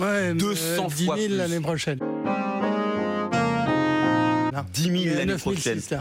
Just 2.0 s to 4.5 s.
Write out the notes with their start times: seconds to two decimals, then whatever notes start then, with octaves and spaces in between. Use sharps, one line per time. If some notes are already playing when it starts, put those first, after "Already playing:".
Already playing: D#3 A#3 C#4 G#4 C5
2.24 G3 G#3 C4 G4
2.60 G3 G#3 A#3 D#4 A#4 C#5
2.95 G2 F3 C4 F4
3.31 F2 C#3 G#3 A#3
3.66 C3 F3 C4 D#4 F4 G#4
4.03 A#2 F3 C4 F4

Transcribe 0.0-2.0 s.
Ouais, 200 euh, 10 fois 000 plus. l'année prochaine.